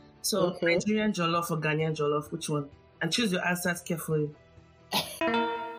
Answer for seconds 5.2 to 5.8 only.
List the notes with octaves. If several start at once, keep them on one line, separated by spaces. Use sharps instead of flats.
E4
A#3
A#4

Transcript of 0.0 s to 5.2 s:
So, Okay. Nigerian jollof or Ghanaian jollof, which one? And choose your answers carefully.